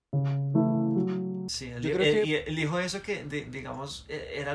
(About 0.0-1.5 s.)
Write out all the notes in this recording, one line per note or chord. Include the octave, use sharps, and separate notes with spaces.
C#3
E3 A3 E4
F#3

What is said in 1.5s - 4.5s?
Sí, él, Yo di- creo él- que- él dijo eso que, de- digamos, eh, era